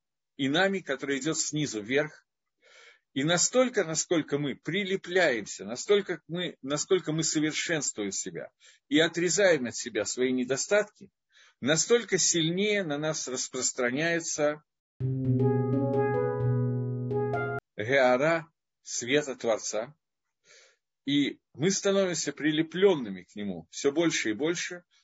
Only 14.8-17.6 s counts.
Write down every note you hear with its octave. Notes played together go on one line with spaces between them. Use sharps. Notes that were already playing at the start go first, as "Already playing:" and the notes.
C3
B2
G#4
C#4
G#4
B4
B2
G#4
F5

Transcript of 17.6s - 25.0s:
геара света Творца, и мы становимся прилепленными к нему все больше и больше,